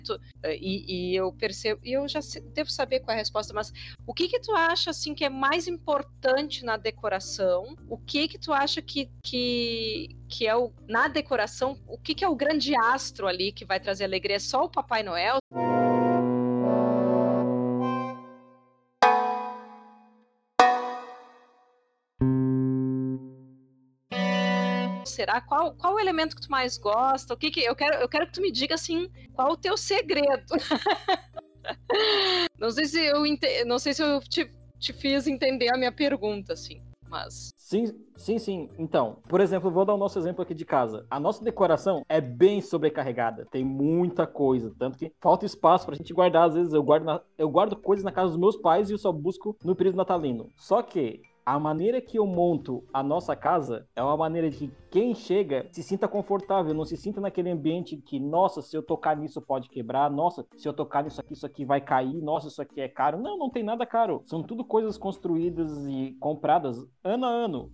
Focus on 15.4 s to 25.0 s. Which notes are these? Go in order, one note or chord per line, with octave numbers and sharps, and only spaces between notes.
G#2 B2 F4 A#4
F#3 G3 A3
C5 G5
A3 B3 G#5
B3 F#4
C3
F#3 B3 D5 B5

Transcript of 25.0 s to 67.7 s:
Será qual qual o elemento que tu mais gosta? O que que eu quero eu quero que tu me diga assim qual o teu segredo? não sei se eu não sei se eu te, te fiz entender a minha pergunta, assim. Mas... Sim, sim, sim. Então, por exemplo, vou dar o nosso exemplo aqui de casa. A nossa decoração é bem sobrecarregada. Tem muita coisa. Tanto que falta espaço pra gente guardar. Às vezes eu guardo, na... eu guardo coisas na casa dos meus pais e eu só busco no período natalino. Só que a maneira que eu monto a nossa casa é uma maneira de quem chega se sinta confortável, não se sinta naquele ambiente que, nossa, se eu tocar nisso pode quebrar, nossa, se eu tocar nisso aqui, isso aqui vai cair, nossa, isso aqui é caro. Não, não tem nada caro. São tudo coisas construídas e compradas ano a ano.